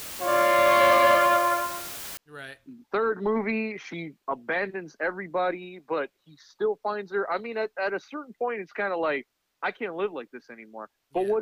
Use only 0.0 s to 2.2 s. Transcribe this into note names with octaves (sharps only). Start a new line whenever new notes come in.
F4 C#5 D5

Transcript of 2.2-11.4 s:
Right. third movie she abandons everybody but he still finds her. I mean at, at a certain point it's kind of like i can't live like this anymore. But Yeah. what